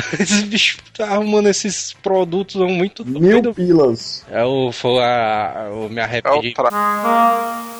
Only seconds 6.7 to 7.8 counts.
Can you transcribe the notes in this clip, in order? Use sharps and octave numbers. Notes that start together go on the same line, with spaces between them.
G#3
A#3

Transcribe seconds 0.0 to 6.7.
Esses bichos tá arrumando esses produtos são muito Mil doidos. pilas. Eu, foi a, eu me arrependi